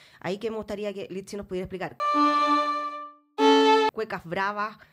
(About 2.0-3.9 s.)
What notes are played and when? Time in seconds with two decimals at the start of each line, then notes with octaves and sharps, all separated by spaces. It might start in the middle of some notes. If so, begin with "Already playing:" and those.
Already playing: D5
2.15 D4
3.39 C#4 A4